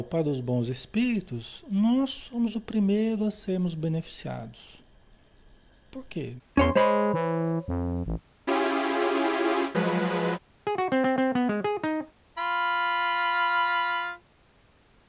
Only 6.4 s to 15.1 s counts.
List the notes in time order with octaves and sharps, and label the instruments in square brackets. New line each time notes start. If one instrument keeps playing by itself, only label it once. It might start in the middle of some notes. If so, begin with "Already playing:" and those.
[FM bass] E2 [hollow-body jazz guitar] C#4 C#5 C6
[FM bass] G#3 [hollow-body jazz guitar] C5 C#5 B5
[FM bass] E3
F2
A1
[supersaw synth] C#4 E4 F4 G4 G#4
F3 F#3 G#3 B4
[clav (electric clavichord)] G#4
F#4
C4
C4
C4
B3
G#3
G#4
D#4
[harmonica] F4 B5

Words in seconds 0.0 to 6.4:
para os bons espíritos, nós somos o primeiro a sermos beneficiados. Por quê?